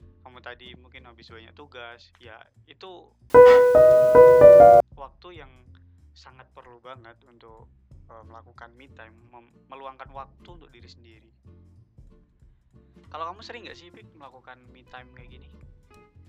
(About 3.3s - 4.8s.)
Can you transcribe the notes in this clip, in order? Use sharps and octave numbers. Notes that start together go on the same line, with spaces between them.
B4
D#5
B4
D5
F5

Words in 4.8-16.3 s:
waktu yang sangat perlu banget untuk eh, melakukan me time, meluangkan waktu untuk diri sendiri. Kalau kamu sering nggak sih Pik, melakukan me time kayak gini?